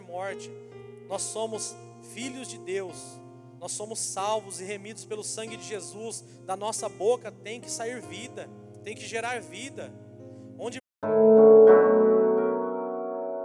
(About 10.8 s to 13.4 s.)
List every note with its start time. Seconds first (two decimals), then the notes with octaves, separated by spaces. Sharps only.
11.03 A2 D#3 E4 A4
11.36 D3 C#4
11.67 B2 F#3 A3 E4
12.38 A#4